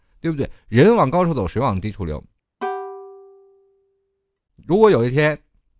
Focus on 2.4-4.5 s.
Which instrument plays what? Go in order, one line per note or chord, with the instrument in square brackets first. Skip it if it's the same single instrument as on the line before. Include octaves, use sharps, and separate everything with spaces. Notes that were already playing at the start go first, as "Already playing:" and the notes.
[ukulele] G4 F#5 B5